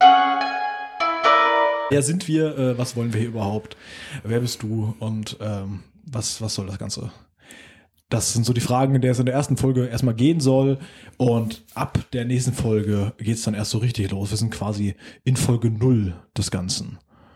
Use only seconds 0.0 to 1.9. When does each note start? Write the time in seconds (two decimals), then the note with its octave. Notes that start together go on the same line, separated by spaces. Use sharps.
0.01 C#4 G#4 F#5
0.41 G#5
1.00 E4
1.24 E4 A#4 B4 D5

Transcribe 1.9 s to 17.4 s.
wer sind wir? Äh, was wollen wir hier überhaupt? Wer bist du? Und ähm, was, was soll das Ganze? Das sind so die Fragen, in der es in der ersten Folge erstmal gehen soll. Und ab der nächsten Folge geht es dann erst so richtig los. Wir sind quasi in Folge null des Ganzen.